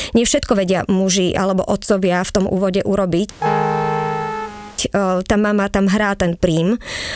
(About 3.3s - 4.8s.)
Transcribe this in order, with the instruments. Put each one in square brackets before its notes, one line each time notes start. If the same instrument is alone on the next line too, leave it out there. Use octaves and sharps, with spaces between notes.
[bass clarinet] D#3 [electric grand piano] G#3 G#5 [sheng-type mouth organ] A4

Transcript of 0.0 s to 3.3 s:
Nie všetko vedia muži alebo otcovia v tom úvode urobiť.